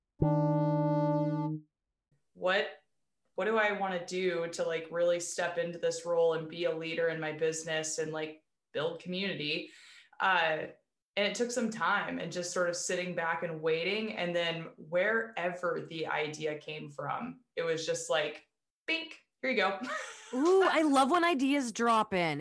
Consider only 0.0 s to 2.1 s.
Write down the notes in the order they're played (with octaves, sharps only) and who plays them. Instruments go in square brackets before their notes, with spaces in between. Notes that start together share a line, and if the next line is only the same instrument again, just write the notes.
[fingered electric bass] D#3 [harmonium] D4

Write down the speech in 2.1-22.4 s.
what what do i want to do to like really step into this role and be a leader in my business and like build community? Uh and it took some time and just sort of sitting back and waiting. And then wherever the idea came from it was just like bink, here you go. Ooh, I love when ideas drop in.